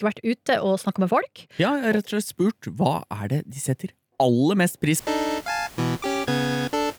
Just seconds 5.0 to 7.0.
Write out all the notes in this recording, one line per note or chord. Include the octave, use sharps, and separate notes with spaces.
D4 D#4 A4
F5 G#5 A5
B2 E3
C#4 G4 D6
C#3 B3 G#6
D4 A4